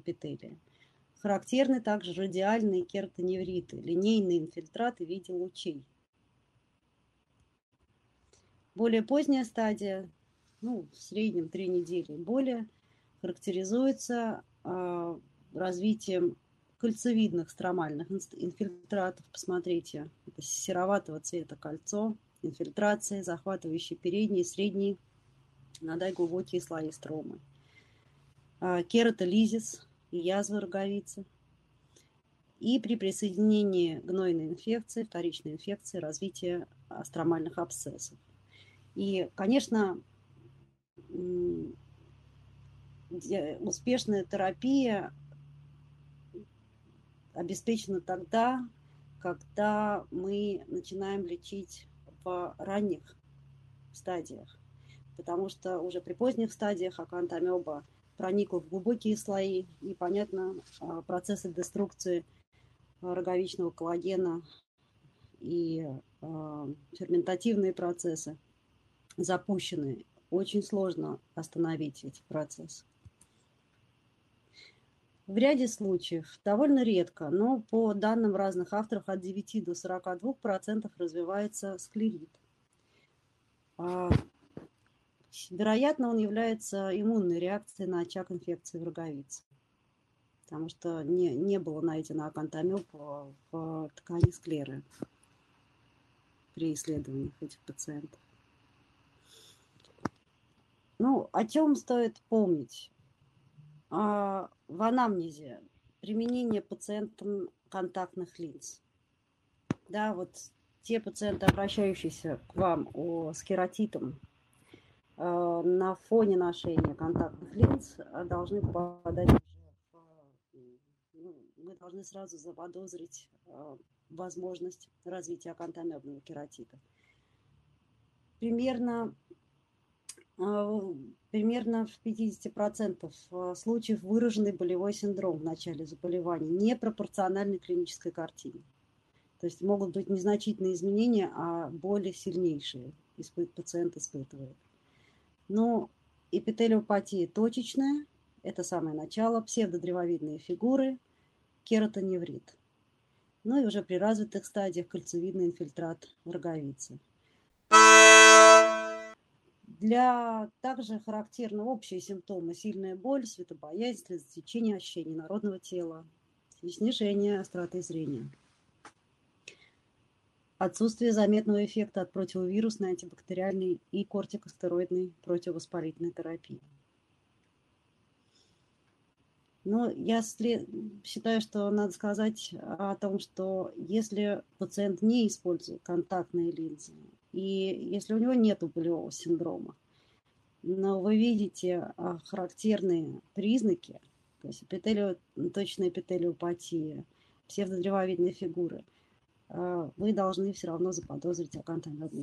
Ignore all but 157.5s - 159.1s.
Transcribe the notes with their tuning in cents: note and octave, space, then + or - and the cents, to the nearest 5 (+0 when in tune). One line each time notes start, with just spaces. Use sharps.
A3 +0 E4 +5 E5 +0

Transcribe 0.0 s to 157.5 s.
эпителия. Характерны также радиальные кератоневриты, линейные инфильтраты в виде лучей. Более поздняя стадия, ну, в среднем три недели более, характеризуется э, развитием кольцевидных стромальных инфильтратов. Посмотрите, это сероватого цвета кольцо, инфильтрация, захватывающие передние средние, иногда и глубокие слои стромы. А, кератолизис и язвы роговицы. И при присоединении гнойной инфекции, вторичной инфекции, развитие астромальных абсцессов. И, конечно, успешная терапия обеспечена тогда, когда мы начинаем лечить в ранних стадиях. Потому что уже при поздних стадиях акантамеба проникла в глубокие слои, и, понятно, а, процессы деструкции роговичного коллагена и а, ферментативные процессы запущены. Очень сложно остановить эти процессы. В ряде случаев, довольно редко, но по данным разных авторов, от 9 до 42% развивается склерит. А, вероятно, он является иммунной реакцией на очаг инфекции в роговице, потому что не, не было найдено акантомеб в ткани склеры при исследованиях этих пациентов. Ну, о чем стоит помнить? А, в анамнезе применение пациентам контактных линз. Да, вот те пациенты, обращающиеся к вам о, с кератитом, э, на фоне ношения контактных линз должны попадать уже ну, мы должны сразу заподозрить э, возможность развития акантомебного кератита. Примерно а, примерно в 50% а, случаев выраженный болевой синдром в начале заболевания, непропорциональной клинической картине. То есть могут быть незначительные изменения, а боли сильнейшие пациент испытывает. Но эпителиопатия точечная, это самое начало, псевдодревовидные фигуры, кератоневрит. Ну и уже при развитых стадиях кольцевидный инфильтрат роговицы.